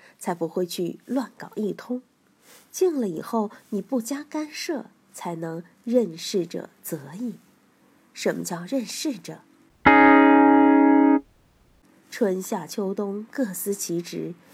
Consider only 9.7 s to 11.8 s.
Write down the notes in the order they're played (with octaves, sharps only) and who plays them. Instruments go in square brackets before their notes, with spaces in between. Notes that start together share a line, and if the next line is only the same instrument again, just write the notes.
[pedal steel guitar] C#4 D#4 G#4